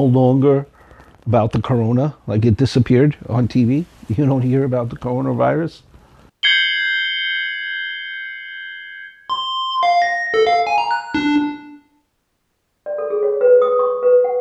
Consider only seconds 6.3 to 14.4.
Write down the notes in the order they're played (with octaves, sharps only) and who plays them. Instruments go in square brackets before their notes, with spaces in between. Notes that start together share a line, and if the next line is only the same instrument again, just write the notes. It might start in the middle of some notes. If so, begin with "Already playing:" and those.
[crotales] G6 G#6 C7 C#7 F#7 G7
[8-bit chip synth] C6
F5
A#6
A4
F5
G#5
A#5
F#6
D4
[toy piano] D5
A4
G#4
C#5
B4
D#6
C#6
B4
F#5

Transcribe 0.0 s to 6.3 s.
longer about the corona, like it disappeared on TV. You don't hear about the coronavirus